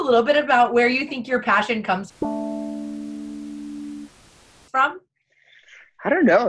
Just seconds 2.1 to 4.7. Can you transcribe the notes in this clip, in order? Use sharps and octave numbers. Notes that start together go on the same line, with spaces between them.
A3 D4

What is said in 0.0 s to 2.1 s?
little bit about where you think your passion comes